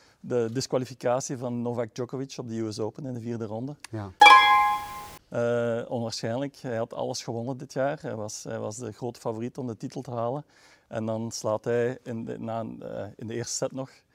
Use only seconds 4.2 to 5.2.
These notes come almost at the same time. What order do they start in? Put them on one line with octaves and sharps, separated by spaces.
G#5 D6 C6